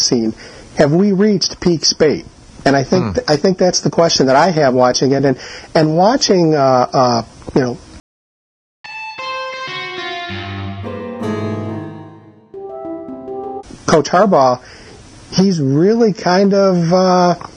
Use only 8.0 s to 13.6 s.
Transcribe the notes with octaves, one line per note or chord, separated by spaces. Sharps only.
A5
C5
C5
F#4
F4
G2
A#3 G4 B4 C5
G#2 B2 E3 F#3 G#3 A3
D#3
G4
E5
E4
C4
G4
G#4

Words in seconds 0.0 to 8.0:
season, have we reached peak Speight? And I think I think that's the question that I have watching it, and and watching uh, uh, you know